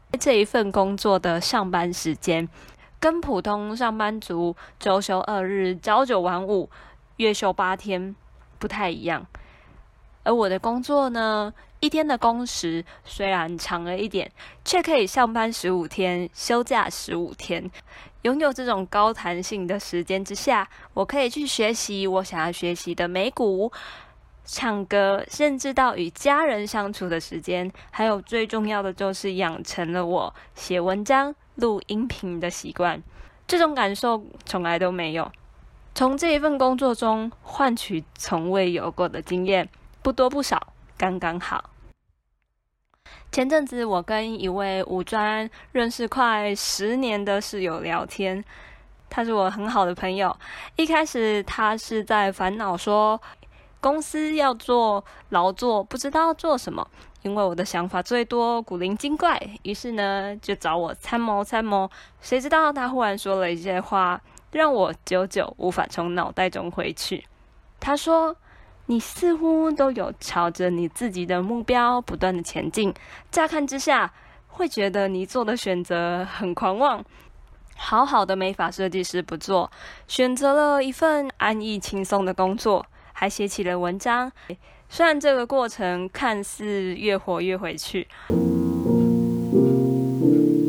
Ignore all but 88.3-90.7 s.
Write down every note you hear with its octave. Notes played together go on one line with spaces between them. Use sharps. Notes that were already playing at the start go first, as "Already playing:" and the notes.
Already playing: F2 E3 A#3
A#2 F3 A#3
C3 G3 A#3 F4
E3 A#3 D4 A4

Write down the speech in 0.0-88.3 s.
这一份工作的上班时间。跟普通上班族周休二日、朝九晚五、月休八天不太一样，而我的工作呢，一天的工时虽然长了一点，却可以上班十五天，休假十五天。拥有这种高弹性的时间之下，我可以去学习我想要学习的美股、唱歌，甚至到与家人相处的时间，还有最重要的就是养成了我写文章。录音频的习惯，这种感受从来都没有。从这一份工作中换取从未有过的经验，不多不少，刚刚好。前阵子我跟一位五专认识快十年的室友聊天，他是我很好的朋友。一开始他是在烦恼说，公司要做劳作，不知道做什么。因为我的想法最多，古灵精怪，于是呢就找我参谋参谋。谁知道他忽然说了一些话，让我久久无法从脑袋中回去。他说：“你似乎都有朝着你自己的目标不断的前进，乍看之下会觉得你做的选择很狂妄。好好的美发设计师不做，选择了一份安逸轻松的工作，还写起了文章。”虽然这个过程看似越活越回去，